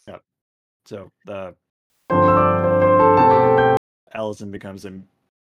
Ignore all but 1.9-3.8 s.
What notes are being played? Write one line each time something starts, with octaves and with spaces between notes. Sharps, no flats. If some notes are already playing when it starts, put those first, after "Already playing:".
G2 D3 F3 C4 C5 C6
E6
D5 D6
C5 C6
C5 C6
A4 A5
B2 A3 C4 A4 A5
G4 G5
A4 A5
G5 G6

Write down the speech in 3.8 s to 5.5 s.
Alison becomes a